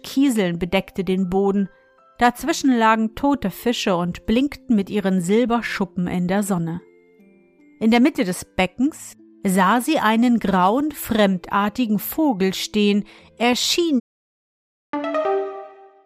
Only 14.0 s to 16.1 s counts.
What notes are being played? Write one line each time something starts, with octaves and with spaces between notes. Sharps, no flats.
D4
E5
D#5
G4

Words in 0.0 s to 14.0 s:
Kieseln bedeckte den Boden, dazwischen lagen tote Fische und blinkten mit ihren Silberschuppen in der Sonne. In der Mitte des Beckens sah sie einen grauen, fremdartigen Vogel stehen, er schien